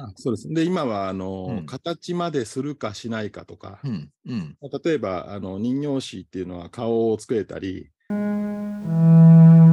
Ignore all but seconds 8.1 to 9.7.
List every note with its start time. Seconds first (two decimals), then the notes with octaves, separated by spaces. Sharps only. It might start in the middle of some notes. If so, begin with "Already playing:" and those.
Already playing: G#3
8.86 E3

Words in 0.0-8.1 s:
あそうです。で、今はあの、うん形までするかしないかとか、うん、うん。例えばあの人形師っていうのは顔を作れたり、